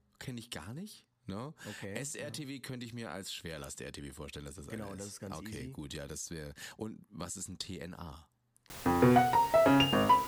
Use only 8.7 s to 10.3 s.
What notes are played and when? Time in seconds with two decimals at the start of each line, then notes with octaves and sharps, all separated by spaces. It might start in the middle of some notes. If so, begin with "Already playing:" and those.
8.86 F2
9.02 B2
9.16 F#5
9.33 A#5
9.54 E5
9.66 C#3
9.80 F7
9.93 G#1
10.09 B5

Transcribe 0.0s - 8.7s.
kenne ich gar nicht. Ne? Okay, SRTW könnte ich mir als Schwerlast-RTW vorstellen, dass das Genau, eine das ist ganz Okay, easy. gut, ja, das wäre. Und was ist ein TNA?